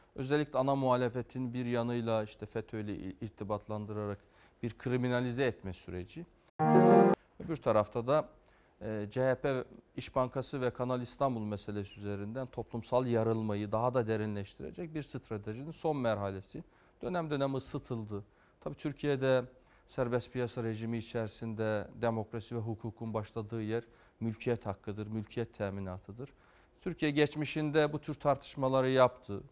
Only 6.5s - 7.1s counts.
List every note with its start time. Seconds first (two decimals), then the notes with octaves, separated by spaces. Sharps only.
6.59 D#3 A#3
6.75 F#3
6.85 F3
6.90 G3